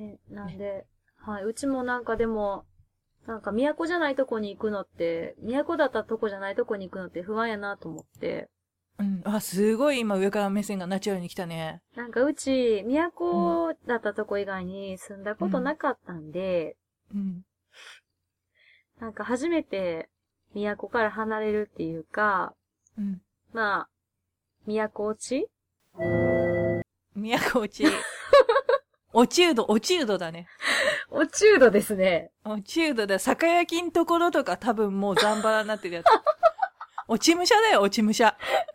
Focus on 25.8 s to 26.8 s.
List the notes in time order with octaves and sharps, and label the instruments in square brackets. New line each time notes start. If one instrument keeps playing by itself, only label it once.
[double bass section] E2 A2 [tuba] F3 [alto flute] E5